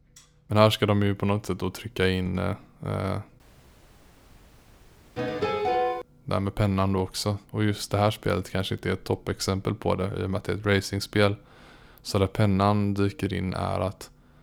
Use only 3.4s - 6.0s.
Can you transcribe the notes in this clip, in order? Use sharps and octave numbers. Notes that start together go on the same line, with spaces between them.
B2 A3 B3 C#4 D#4
D3
G#4 A4 C5 G#5
F4 B4 F#5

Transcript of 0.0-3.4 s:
Men här ska de ju på något sätt då trycka in eh, eh,